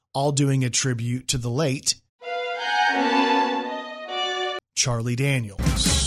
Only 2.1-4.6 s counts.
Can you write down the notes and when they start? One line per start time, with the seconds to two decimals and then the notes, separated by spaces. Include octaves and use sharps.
2.23 B4 F5
2.59 F#5 G#5 A#5 G6
2.95 A#3 B3 C#4 F#4 B4 A5
3.64 D#5
4.10 F#4 D5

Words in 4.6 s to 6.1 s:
Charlie Daniels.